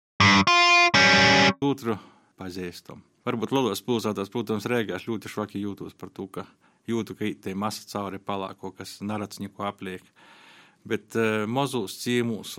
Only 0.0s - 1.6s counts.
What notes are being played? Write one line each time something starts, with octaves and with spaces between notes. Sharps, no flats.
G2
F4
G3 C#4